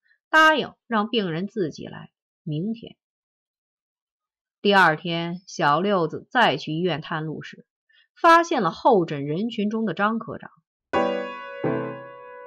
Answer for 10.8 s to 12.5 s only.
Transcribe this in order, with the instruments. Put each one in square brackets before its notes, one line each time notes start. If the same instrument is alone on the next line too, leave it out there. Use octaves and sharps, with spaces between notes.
[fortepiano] G3 B3 E4 G4 [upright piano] B4 C#5
[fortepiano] C3 E3 A3 C4 E4